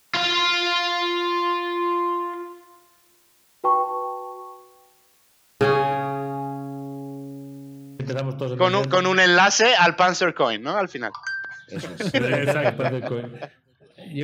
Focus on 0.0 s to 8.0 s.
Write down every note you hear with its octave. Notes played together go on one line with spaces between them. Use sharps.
F4 F5
F#4 B4 G5 A5 C#6
C#3 C#4 G#4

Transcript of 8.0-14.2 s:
empezamos todos. Con un, con un enlace al Panzer Coin, ¿no? Al final. Eso es. Exacto. Yo